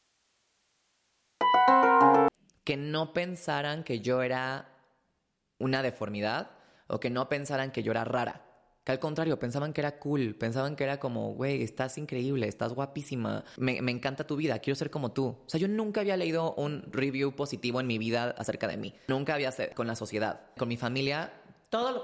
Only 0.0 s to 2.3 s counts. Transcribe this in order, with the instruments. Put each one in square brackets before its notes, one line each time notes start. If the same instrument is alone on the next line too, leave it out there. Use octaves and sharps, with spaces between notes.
[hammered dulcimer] B5
F#5
C4
A#4
C#3
A4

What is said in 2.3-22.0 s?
que no pensaran que yo era una deformidad o que no pensaran que yo era rara. Que al contrario, pensaban que era cool, pensaban que era como, güey, estás increíble, estás guapísima, me, me, encanta tu vida, quiero ser como tú. O sea, yo nunca había leído un review positivo en mi vida acerca de mí. Nunca había con la sociedad. Con mi familia todo lo